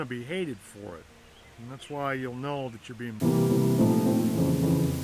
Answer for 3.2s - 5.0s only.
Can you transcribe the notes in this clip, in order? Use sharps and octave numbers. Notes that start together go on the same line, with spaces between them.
C3 E3 G3 A#3
C3 E3 G3 A#3
A#2 F3 A3 C4 D#4
A#2 F3 A3 C4 D#4
F2 C#3 E3
F2 C#3 E3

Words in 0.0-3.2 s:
to be hated for it. And that's why you'll know that you're being